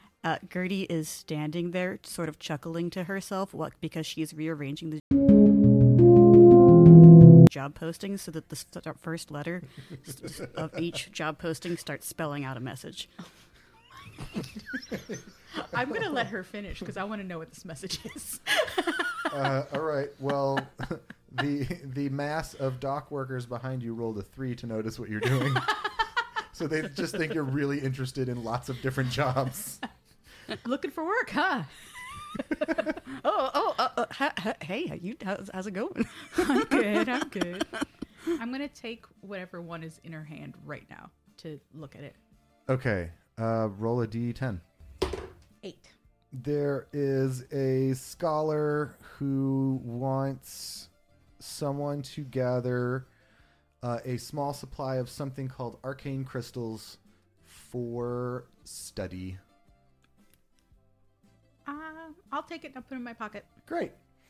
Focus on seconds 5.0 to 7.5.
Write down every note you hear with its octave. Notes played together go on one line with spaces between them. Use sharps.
C#4
G#3
G#3
B2
B2
F4
G#3
F4
C4
E3
E3
E3
C3